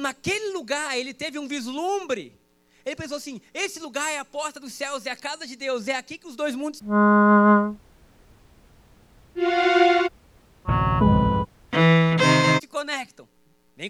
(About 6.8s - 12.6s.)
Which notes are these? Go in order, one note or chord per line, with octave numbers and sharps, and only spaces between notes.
G#3
F4 F#4 F5 F#5
D1 A1 C3 F#3
C2 F2 G#2 G#3 B4
E3
C3 D#3 C5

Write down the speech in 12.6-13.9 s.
se conectam. Vem